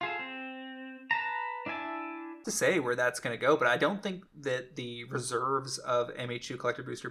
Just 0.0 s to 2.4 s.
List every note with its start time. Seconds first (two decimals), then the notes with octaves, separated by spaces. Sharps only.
0.01 F4 G#4 A4
0.19 C4
1.11 B4 A5 A#5
1.66 D4 E4 E5 G#5 A5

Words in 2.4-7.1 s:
to say where that's going to go, but I don't think that the reserves of MH2 collector booster